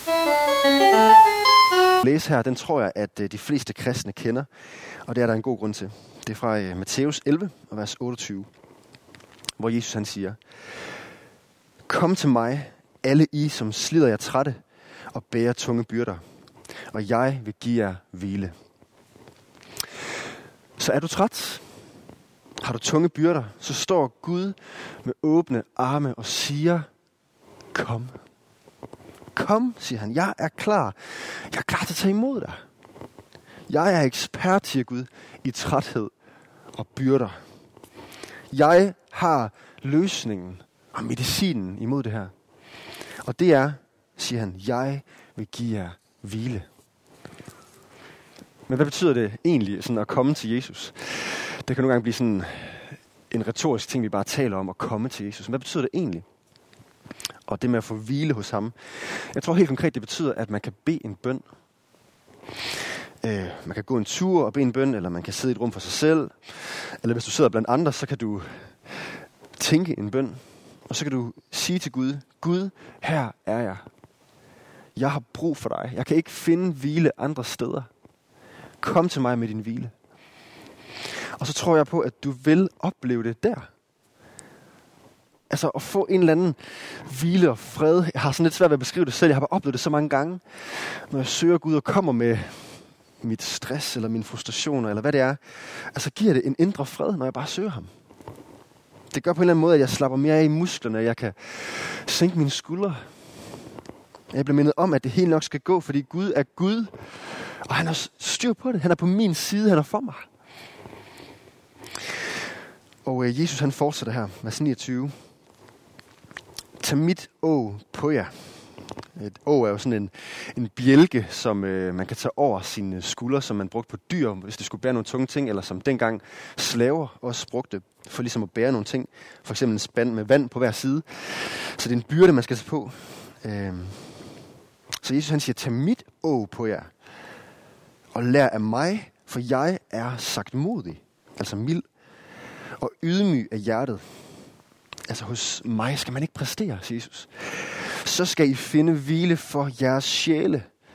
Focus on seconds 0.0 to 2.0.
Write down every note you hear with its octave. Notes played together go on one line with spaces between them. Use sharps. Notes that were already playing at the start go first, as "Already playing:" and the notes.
E4
D4
C#5
C#4
G4
A3
A5
G#4
C6
F#4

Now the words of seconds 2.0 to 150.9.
læse her, den tror jeg, at øh, de fleste kristne kender, og det er der en god grund til. Det er fra øh, Matthæus 11, og vers 28, hvor Jesus han siger, Kom til mig, alle I, som slider jer trætte og bærer tunge byrder, og jeg vil give jer hvile. Så er du træt? Har du tunge byrder? Så står Gud med åbne arme og siger, kom. Kom, siger han. Jeg er klar. Jeg er klar til at tage imod dig. Jeg er ekspert, siger Gud, i træthed og byrder. Jeg har løsningen og medicinen imod det her. Og det er, siger han, jeg vil give jer hvile. Men hvad betyder det egentlig sådan at komme til Jesus? Det kan nogle gange blive sådan en retorisk ting, vi bare taler om, at komme til Jesus. Men hvad betyder det egentlig? Og det med at få hvile hos ham. Jeg tror helt konkret, det betyder, at man kan bede en bøn. Øh, man kan gå en tur og bede en bøn, eller man kan sidde i et rum for sig selv. Eller hvis du sidder blandt andre, så kan du tænke en bøn. Og så kan du sige til Gud, Gud, her er jeg. Jeg har brug for dig. Jeg kan ikke finde hvile andre steder. Kom til mig med din hvile. Og så tror jeg på, at du vil opleve det der. Altså at få en eller anden hvile og fred. Jeg har sådan lidt svært ved at beskrive det selv. Jeg har bare oplevet det så mange gange. Når jeg søger Gud og kommer med mit stress eller mine frustrationer eller hvad det er. Altså giver det en indre fred, når jeg bare søger ham. Det gør på en eller anden måde, at jeg slapper mere af i musklerne, og jeg kan sænke mine skuldre. Jeg bliver mindet om, at det helt nok skal gå, fordi Gud er Gud, og han har styr på det. Han er på min side, han er for mig. Og øh, Jesus han fortsætter her, vers 29. Tag mit å på jer. Et å er jo sådan en, en bjælke, som øh, man kan tage over sine skuldre, som man brugte på dyr, hvis det skulle bære nogle tunge ting, eller som dengang slaver også brugte for ligesom at bære nogle ting. For eksempel en spand med vand på hver side. Så det er en byrde, man skal tage på. Øh, så Jesus han siger, tag mit å på jer, og lær af mig, for jeg er sagt modig, altså mild, og ydmyg af hjertet. Altså hos mig skal man ikke præstere, siger Jesus. Så skal I finde hvile for jeres sjæle,